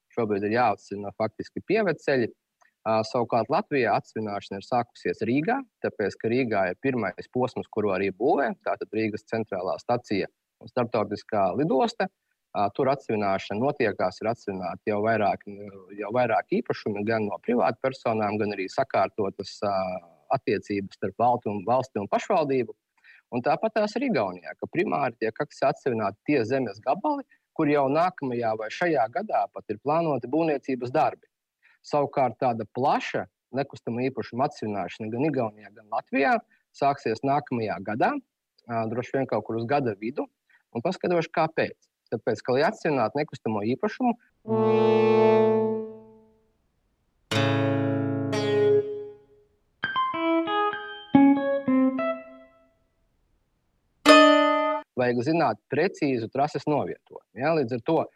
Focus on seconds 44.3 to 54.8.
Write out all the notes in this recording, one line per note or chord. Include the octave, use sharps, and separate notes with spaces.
A#2 A3
A2 C#3
G#3
G6
C6
E4
G#4
G6
C#4
C#5
C4
E5
D4 D#5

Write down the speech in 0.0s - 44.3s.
šobrīd ir jāatcina faktiski pieveceļi. Savukārt Latvijā atsvināšana ir sākusies Rīgā, tāpēc, ka Rīgā ir pirmais posms, kuru arī būvē, tātad Rīgas centrālā stacija un starptautiskā lidosta. Tur atsevināšana notiekās, ir atsevināti jau vairāk, jau vairāk īpašumi gan no privātpersonām, gan arī sakārtotas attiecības starp valsti un pašvaldību. Un tāpat tās ir Igaunijā, ka primāri tiek atsevināti tie zemes gabali, kur jau nākamajā vai šajā gadā pat ir plānoti būvniecības darbi. Savukārt tāda plaša nekustamo īpašumu atsevināšana gan Igaunijā, gan Latvijā sāksies nākamajā gadā, droši vien kaut kur uz gada vidu, un paskatīšu, kāpēc. Tāpēc, ka, lai atsevinātu nekustamo īpašumu,